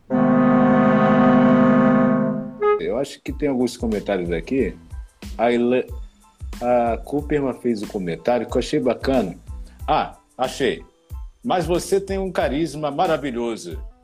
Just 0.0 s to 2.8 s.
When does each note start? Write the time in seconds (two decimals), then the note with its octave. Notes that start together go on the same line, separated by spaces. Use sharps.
0.11 C3 D#3 G#3 A3 B3
2.62 G#4